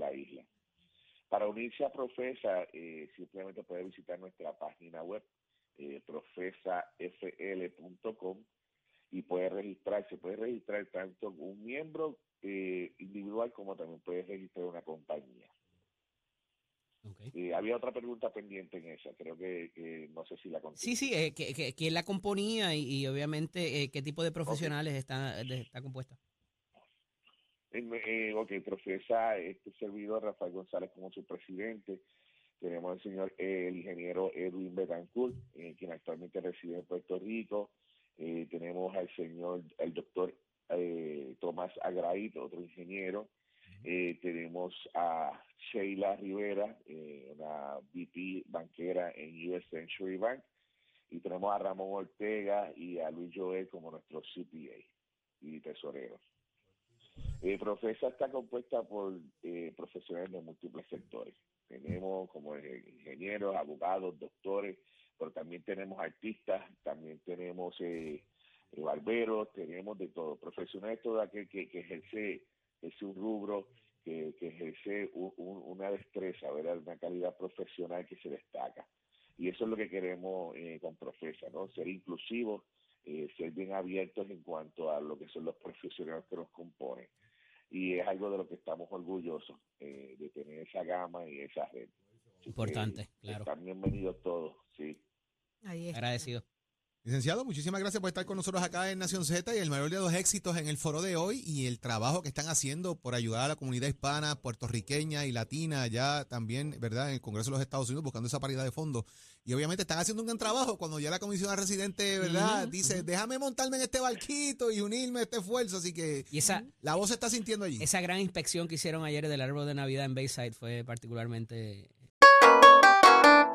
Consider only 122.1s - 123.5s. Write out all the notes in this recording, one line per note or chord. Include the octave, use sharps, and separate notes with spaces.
C#5
B2 A#3 C#4 B4
C#5
G4
E3 A#3 C#4 F#4
D4